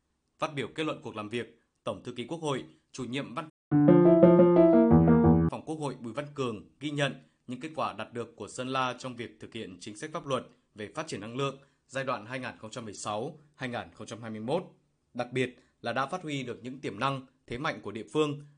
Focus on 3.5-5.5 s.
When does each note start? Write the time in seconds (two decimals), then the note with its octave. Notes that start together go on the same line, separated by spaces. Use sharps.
3.71 D3
3.88 F3
4.05 E4
4.23 F3
4.39 F3
4.56 E4
4.73 A#3
4.91 E2
5.07 A#3
5.24 E2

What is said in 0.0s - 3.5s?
Phát biểu kết luận cuộc làm việc, Tổng thư ký Quốc hội, chủ nhiệm Văn